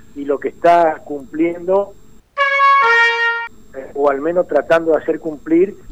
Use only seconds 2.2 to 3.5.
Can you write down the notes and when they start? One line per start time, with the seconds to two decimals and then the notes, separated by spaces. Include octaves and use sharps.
2.39 C#5
2.82 A#4